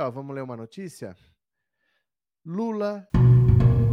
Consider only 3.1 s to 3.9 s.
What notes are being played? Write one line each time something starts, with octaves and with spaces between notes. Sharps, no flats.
B2
G#2
A#2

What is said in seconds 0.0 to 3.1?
ó. Vamos ler uma notícia. Lula